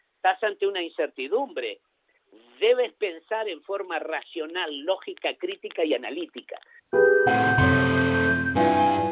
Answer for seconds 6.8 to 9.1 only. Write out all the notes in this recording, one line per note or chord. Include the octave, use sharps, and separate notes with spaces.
G4 G#4 B4 G6
A2 C3 F#5
F#2 C3 F3 A3 C#5 C6
G2 E4 F4 B4 G#5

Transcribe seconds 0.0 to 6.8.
estás ante una incertidumbre, debes pensar en forma racional, lógica, crítica y analítica,